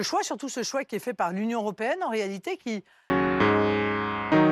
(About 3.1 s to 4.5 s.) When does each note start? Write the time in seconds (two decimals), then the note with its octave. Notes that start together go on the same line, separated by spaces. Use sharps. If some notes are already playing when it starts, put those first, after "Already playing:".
Already playing: D#2 C#3 F#3 C#4 F#4
3.40 G#2 G#3
4.32 D#3 F#3 D#4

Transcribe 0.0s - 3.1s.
choix, surtout ce choix qui est fait par l'Union européenne en réalité, qui